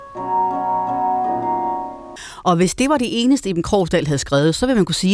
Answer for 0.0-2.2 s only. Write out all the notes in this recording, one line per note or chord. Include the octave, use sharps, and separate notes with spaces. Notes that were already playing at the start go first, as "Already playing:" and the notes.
Already playing: C#5
B2 F#3 C#4
B2 F#3 C#4
B2 F#3 C#4
A#2 F#3 A#3 D#4 D#5
F5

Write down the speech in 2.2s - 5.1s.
Og hvis det var det eneste, Iben Krogsdal havde skrevet, så vil man kunne sige,